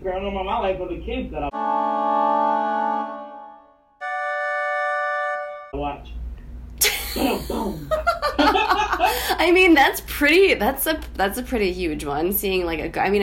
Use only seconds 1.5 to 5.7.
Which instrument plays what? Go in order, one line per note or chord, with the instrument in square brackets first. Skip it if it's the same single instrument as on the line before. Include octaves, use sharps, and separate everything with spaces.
[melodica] A3 C#4 D4
D5 F#5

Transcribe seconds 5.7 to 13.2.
watch. I mean, that's pretty. That's a that's a pretty huge one. Seeing like a, I mean,